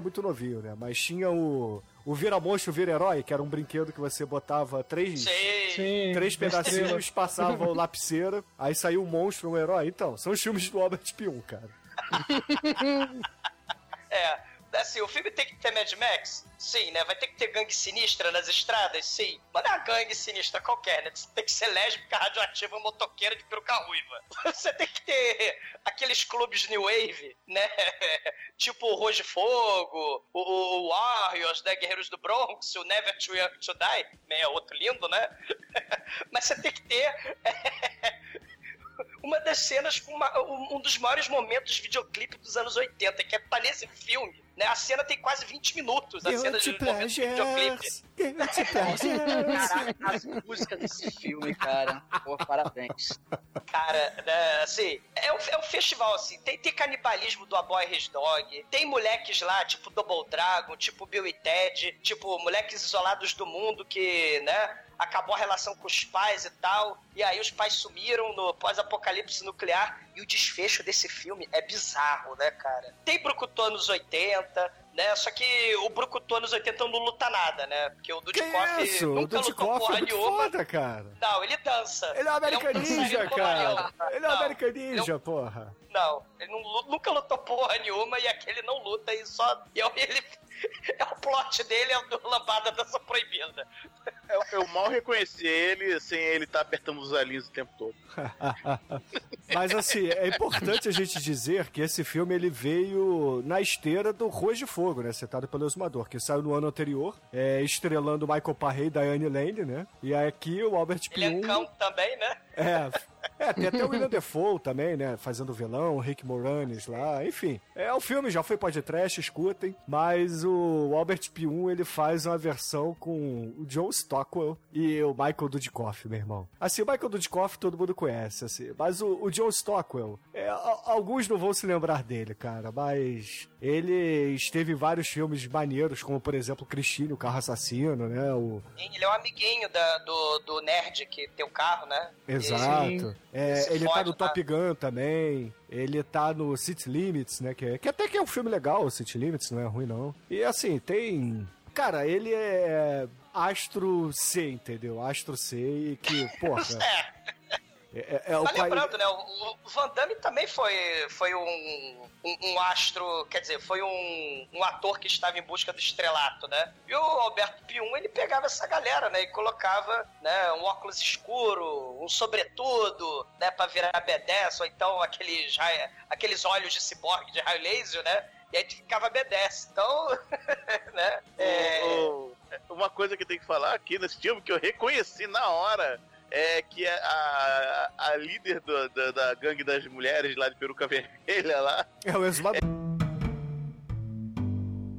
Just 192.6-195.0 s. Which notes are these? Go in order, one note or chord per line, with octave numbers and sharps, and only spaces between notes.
E3
D#3
D3 A#3
A2
G1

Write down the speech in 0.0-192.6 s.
muito novinho, né? Mas tinha o... O Vira Monstro, Vira Herói, que era um brinquedo que você botava três... Sim, Três pedacinhos, passava o lapiseira, aí saiu um monstro, um herói. Então, são os filmes do Albert Pium, cara. É. Assim, o filme tem que ter Mad Max? Sim, né? Vai ter que ter gangue sinistra nas estradas? Sim. Mas não é uma gangue sinistra qualquer, né? Você tem que ser lésbica, radioativa, motoqueira de peruca ruiva. Você tem que ter aqueles clubes New Wave, né? tipo o de Fogo, o, o Warriors, né? Guerreiros do Bronx, o Never Too Young to Die. Também é outro lindo, né? Mas você tem que ter uma das cenas com uma- um dos maiores momentos de videoclipe dos anos 80, que é tá nesse filme. Né? A cena tem quase 20 minutos, a cena de, momento de videoclipe. Caraca, as músicas desse filme, cara. Pô, parabéns. Cara, né, assim, é um, é um festival, assim, tem, tem canibalismo do A Boy His Dog, tem moleques lá, tipo Double Dragon, tipo Bill e Ted, tipo moleques isolados do mundo que, né, acabou a relação com os pais e tal, e aí os pais sumiram no pós-apocalipse nuclear, e o desfecho desse filme é bizarro, né, cara? Tem Brucutu nos 80, né, só que o Brucutu nos 80 não luta nada, né, porque o Dudikoff isso? O nunca lutou Dudikoff porra é nenhuma. foda, cara. Não, ele dança. Ele é o American um dançarino Ninja, bobalhão. cara. Ele é o Não, American ele é um- Ninja, porra. Não, ele não nunca lutou porra nenhuma e aquele não luta e só. E ele, é o plot dele, é o do Lambada Dança Proibida. Eu, eu mal reconheci ele sem ele estar apertando os olhinhos o tempo todo. Mas assim, é importante a gente dizer que esse filme ele veio na esteira do Rua de Fogo, né? Citado pelo Exumador, que saiu no ano anterior, é, estrelando Michael Parra e Diane Lane, né? E aqui o Albert Ele é Pium. cão também, né? É, é, tem até o William Defoe também, né? Fazendo o vilão, o Rick Moranis lá, enfim. É, o filme já foi podcast, escutem. Mas o Albert Pium, ele faz uma versão com o John Stockwell e o Michael Dudikoff, meu irmão. Assim, o Michael Dudikoff todo mundo conhece, assim. Mas o, o John Stockwell, é, a- alguns não vão se lembrar dele, cara. Mas ele esteve em vários filmes maneiros, como, por exemplo, Christine, o Carro Assassino, né? O, Ele é um amiguinho da- do, do nerd que tem o carro, né? Exato. É, ele tá no Top Gun também. Ele tá no City Limits, né? Que, é- que até que é um filme legal, o City Limits, não é ruim não. E assim, tem. Cara, ele é Astro C, entendeu? Astro C e que, porra. É, é, é o Mas pai- lembrando, né? O, o Van Damme também foi, foi um, um, um astro, quer dizer, foi um, um ator que estava em busca do estrelato, né? E o Alberto Pium, ele pegava essa galera, né? E colocava né, um óculos escuro, um sobretudo, né? Pra virar B10, ou então aqueles, raio- aqueles olhos de ciborgue de raio laser, né? E aí ficava B10. Então, né? É, uma coisa que tem que falar aqui nesse filme que eu reconheci na hora é que a, a líder do- da- da gangue das mulheres lá de peruca vermelha lá É o exumador.